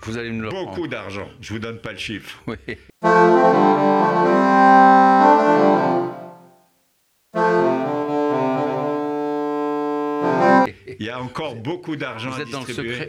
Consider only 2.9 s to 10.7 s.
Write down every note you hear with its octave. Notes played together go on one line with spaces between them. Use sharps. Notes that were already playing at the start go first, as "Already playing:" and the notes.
F3 A3
A3
C4
F3 A3
D3 G3
D3 G3
F3 A3
A3
G3 C4
A3 D4
A3 D4
F3
D3 G3
C3 F3
F3 A3
C3
D3
D3
C3
D3
C3
D3
C3 F3
G3 C4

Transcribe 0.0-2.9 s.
Vous allez me le Beaucoup d'argent. Je vous donne pas le chiffre. Oui.